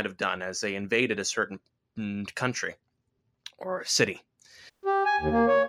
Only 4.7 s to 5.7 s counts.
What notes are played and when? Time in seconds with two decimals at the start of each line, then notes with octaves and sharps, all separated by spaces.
4.85 G4
5.06 G#5
5.20 D#2
5.31 A#3
5.48 C#5